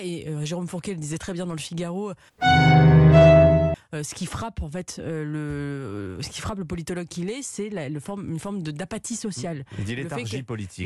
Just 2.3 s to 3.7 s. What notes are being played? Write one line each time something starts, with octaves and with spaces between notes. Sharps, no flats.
E2 C3 D#3 F#5
E5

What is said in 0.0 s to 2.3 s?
Et Jérôme Fourquet le disait très bien dans le Figaro.